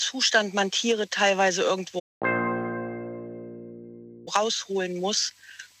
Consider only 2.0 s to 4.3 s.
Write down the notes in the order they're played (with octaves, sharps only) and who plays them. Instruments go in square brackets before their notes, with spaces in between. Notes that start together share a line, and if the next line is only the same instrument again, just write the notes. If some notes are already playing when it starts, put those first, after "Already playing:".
[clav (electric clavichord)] A#1 C5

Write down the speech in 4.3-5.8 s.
rausholen muss,